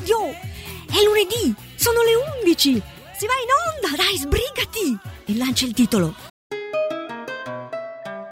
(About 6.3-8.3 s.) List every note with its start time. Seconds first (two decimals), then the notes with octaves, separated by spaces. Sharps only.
6.51 G#4
6.73 D#5
6.90 E4
7.09 A#3
7.28 C5
7.46 B2
7.73 E5
8.05 G3